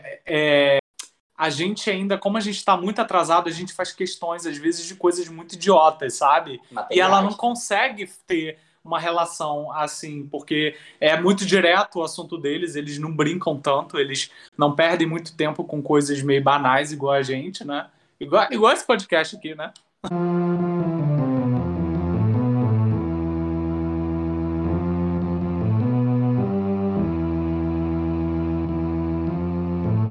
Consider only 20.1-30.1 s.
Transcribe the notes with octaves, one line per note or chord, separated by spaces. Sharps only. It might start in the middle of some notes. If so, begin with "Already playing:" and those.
Already playing: F3
F3
E3
D3
C3
B2
F2
E2
F2
A2
B2
A2
E2
F2
F2
F2
A2
B2
G2
E2
E2
F2
A2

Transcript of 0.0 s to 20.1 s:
é, a gente ainda, como a gente está muito atrasado, a gente faz questões, às vezes, de coisas muito idiotas, sabe? E ela não consegue ter uma relação assim, porque é muito direto o assunto deles, eles não brincam tanto, eles não perdem muito tempo com coisas meio banais igual a gente, né? Igual, igual esse podcast aqui, né?